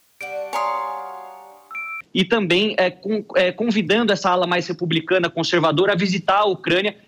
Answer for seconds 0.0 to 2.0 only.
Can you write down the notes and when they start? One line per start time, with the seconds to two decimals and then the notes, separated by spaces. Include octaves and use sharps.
0.21 G3 D4 F#4 D7
0.53 C#5 F5 G#5 A#5 C6 D#6
1.71 E6 D7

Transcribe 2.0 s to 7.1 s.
e também é, com, é, convidando essa ala mais republicana, conservadora, a visitar a Ucrânia